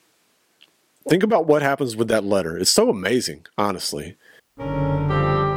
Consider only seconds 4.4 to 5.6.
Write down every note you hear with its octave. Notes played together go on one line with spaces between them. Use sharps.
F#1 D3 C#4 A#4
F3 G3 C4 G4